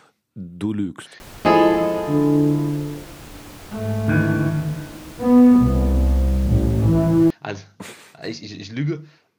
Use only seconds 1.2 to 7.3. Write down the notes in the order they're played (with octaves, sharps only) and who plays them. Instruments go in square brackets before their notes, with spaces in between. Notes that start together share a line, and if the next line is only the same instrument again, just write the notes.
[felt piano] F3 E4 [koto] G#3 G#4 A4
[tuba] D3
[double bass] G#2 A3
[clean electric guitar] D2 D#3 E3
[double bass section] B3
C2
A1
E3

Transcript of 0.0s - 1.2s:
Du lügst.